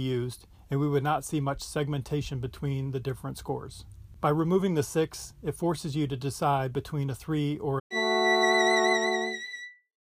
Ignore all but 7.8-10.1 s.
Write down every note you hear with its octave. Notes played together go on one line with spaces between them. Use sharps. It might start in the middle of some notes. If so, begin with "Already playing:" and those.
A3 F#4 B6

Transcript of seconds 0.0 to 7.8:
used and we would not see much segmentation between the different scores. By removing the 6, it forces you to decide between a 3 or